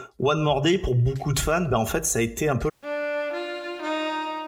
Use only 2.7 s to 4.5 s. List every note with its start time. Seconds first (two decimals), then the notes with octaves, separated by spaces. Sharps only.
2.83 D4
3.33 F4
3.82 D#4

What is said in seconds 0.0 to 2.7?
One More Day, pour beaucoup de fans, ben en fait, ça a été un peu